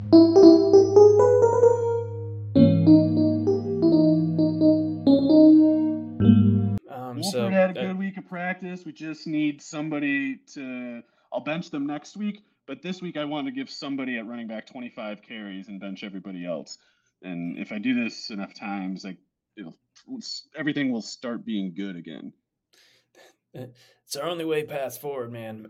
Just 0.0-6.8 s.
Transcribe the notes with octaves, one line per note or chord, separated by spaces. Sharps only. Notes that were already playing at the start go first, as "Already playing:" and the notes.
Already playing: G#2
E4
G4
E4
G4
G#4
B4
A#4
B4
A#4
G#2 E3 A#3 C#4
D#4
D#4
G4
E4
D#4
D#4
D#4
C#4
C#4
D#4
G#2 G3 A#3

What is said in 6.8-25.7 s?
Um, Wolford so had a good week of practice. We just need somebody to. I'll bench them next week, but this week I want to give somebody at running back 25 carries and bench everybody else. And if I do this enough times, like it'll everything will start being good again. It's our only way path forward, man.